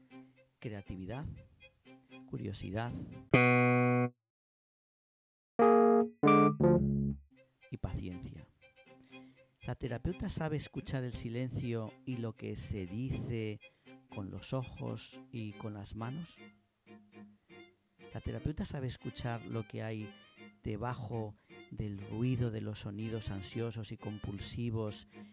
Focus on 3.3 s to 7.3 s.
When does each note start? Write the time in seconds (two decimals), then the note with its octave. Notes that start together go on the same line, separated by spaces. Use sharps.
3.34 B2
5.59 A#3 G#4
6.23 D3 G#3 D6
6.60 D2 F3
6.79 C#2